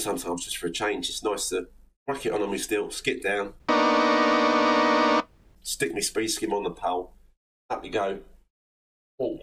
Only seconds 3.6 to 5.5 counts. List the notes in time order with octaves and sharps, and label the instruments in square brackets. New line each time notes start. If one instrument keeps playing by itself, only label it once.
[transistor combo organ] A#3 B3 D4 D#4 C#6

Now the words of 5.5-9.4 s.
stick my speed skim on the pole, up you go, walk